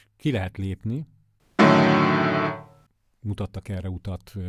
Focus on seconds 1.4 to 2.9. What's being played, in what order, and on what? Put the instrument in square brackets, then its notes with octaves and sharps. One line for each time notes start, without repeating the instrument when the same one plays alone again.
[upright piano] F#2 A2 D3 D#3 F#3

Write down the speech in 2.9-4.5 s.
mutattak erre utat